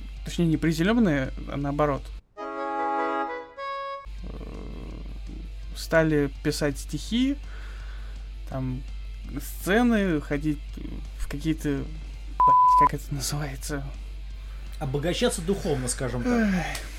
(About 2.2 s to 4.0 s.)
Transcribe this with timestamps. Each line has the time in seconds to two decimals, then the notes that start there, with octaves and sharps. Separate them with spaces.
2.37 C#4 E4 G#4 D#5
2.57 C#5
2.78 B4
2.98 B4
3.28 B4
3.58 C#5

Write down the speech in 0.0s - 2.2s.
точнее не приземленные, а наоборот,